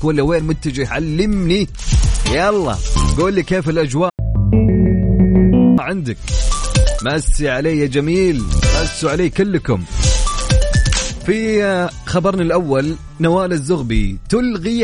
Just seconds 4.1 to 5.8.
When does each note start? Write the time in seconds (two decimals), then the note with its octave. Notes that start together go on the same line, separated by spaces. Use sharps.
4.19 A1
4.35 G2
4.53 A3
4.69 F#3
4.86 F#3
5.03 A1
5.20 F#3
5.35 F#3
5.53 B3